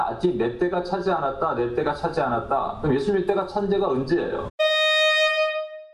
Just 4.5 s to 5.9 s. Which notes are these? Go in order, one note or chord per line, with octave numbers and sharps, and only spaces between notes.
D#5